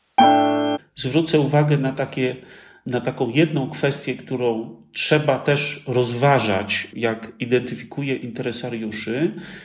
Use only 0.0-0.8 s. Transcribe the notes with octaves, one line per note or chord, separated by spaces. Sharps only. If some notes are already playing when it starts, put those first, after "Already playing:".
A2 A3 D4 G5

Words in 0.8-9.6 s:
zwrócę uwagę na takie, na taką jedną kwestię, którą trzeba też rozważać, jak identyfikuję interesariuszy.